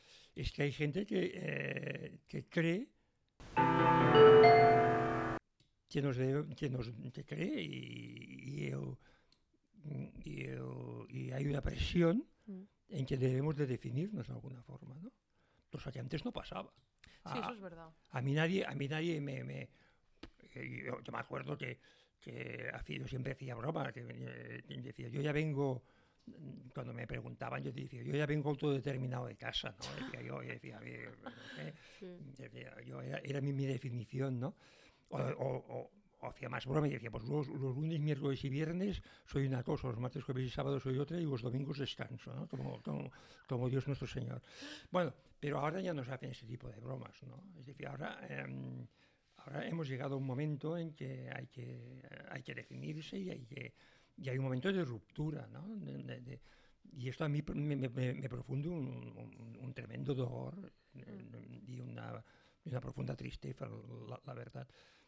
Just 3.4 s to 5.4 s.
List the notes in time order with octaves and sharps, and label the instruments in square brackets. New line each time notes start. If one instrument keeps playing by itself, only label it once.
[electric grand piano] C3 E3 [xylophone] A5
[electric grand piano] C3 E3
[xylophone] A5
[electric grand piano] B2 D3
[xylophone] A4
[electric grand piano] A2 C3
[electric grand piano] B2 [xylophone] F5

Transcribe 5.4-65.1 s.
que nos que nos que cree y, y, el- y el- y hay una presión Mm. en que debemos de definirnos de alguna forma, ¿no? Cosa que antes no pasaba. Sí, eso A- es verdad. a mí nadie, a mí nadie me... me- eh, yo, yo me acuerdo que, que hacía- yo siempre hacía broma, que eh, decía, yo ya vengo, cuando me preguntaban, yo decía, yo ya vengo autodeterminado de casa, ¿no? Decía yo, y decía, a sé, Sí. decía yo, era, era mi, mi definición, ¿no? O, o- o- o hacía más broma y decía, pues los, los lunes, miércoles y viernes soy una cosa, los martes, jueves y sábados soy otra y los domingos descanso, ¿no? Como, como, como Dios nuestro Señor. Bueno, pero ahora ya no se hacen ese tipo de bromas, ¿no? Es decir, ahora, em, ahora hemos llegado a un momento en que hay que, hay que definirse y hay, que, y hay un momento de ruptura, ¿no? De- de- de- y esto a mí me, me, me- un, un- un tremendo dolor eh, y una, una profunda tristeza, la, la verdad.